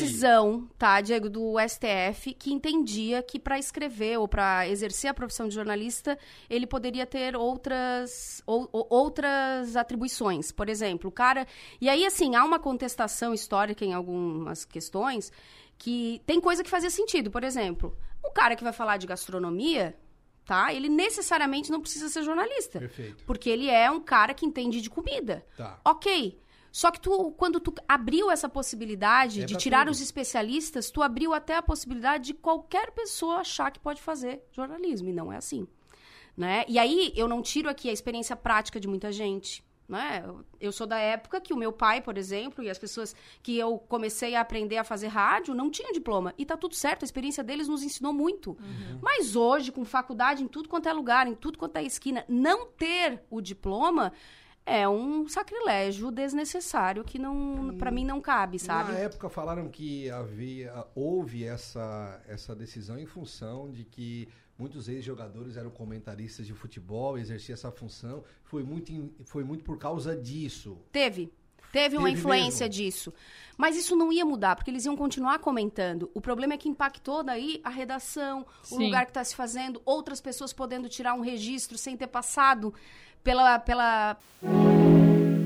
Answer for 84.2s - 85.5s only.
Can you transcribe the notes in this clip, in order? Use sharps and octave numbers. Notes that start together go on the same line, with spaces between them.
E3 G#3 C#4 F#4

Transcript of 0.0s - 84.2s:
decisão, tá, Diego, do STF, que entendia que para escrever ou para exercer a profissão de jornalista, ele poderia ter outras, ou- ou- outras atribuições. Por exemplo, o cara. E aí, assim, há uma contestação histórica em algumas questões que tem coisa que fazia sentido. Por exemplo, um cara que vai falar de gastronomia. Tá? Ele necessariamente não precisa ser jornalista. Perfeito. Porque ele é um cara que entende de comida. Tá. Ok. Só que tu, quando tu abriu essa possibilidade É de tirar tudo. os especialistas, tu abriu até a possibilidade de qualquer pessoa achar que pode fazer jornalismo, e não é assim. Né? E aí, eu não tiro aqui a experiência prática de muita gente. Né? Eu- sou da época que o meu pai, por exemplo, e as pessoas que eu comecei a aprender a fazer rádio não tinham diploma. E tá tudo certo, a experiência deles nos ensinou muito. Mas hoje, com faculdade em tudo quanto é lugar, em tudo quanto é esquina, não ter o diploma é um sacrilégio desnecessário que não, para mim não cabe, sabe? Na época falaram que havia, houve essa, essa decisão em função de que muitos ex-jogadores eram comentaristas de futebol, exerciam essa função. Foi muito, foi muito por causa disso. Teve. Teve uma Teve influência mesmo? disso. Mas isso não ia mudar, porque eles iam continuar comentando. O problema é que impactou daí a redação, o Sim. lugar que está se fazendo, outras pessoas podendo tirar um registro sem ter passado pela, pela